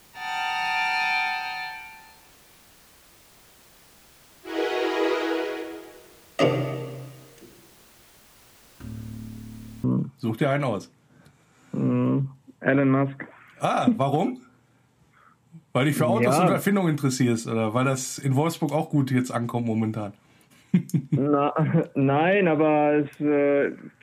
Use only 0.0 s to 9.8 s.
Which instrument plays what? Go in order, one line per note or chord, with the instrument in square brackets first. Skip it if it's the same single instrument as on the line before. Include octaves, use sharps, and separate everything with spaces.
[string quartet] F#5 G5 A5 A#5 D#6 F6
[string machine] E4 F#4 G#4 A#4 B4 D#5
[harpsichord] C3 D#3 D4 D#5
[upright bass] D1